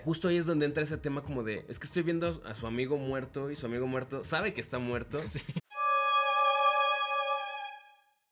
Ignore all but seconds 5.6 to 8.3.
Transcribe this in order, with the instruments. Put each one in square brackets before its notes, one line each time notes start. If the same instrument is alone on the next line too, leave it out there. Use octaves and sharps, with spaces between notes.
[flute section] C#5 D5 D6 [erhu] G#5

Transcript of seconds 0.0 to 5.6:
Justo ahí es donde entra ese tema como de, es que estoy viendo a su amigo muerto y su amigo muerto sabe que está muerto Sí.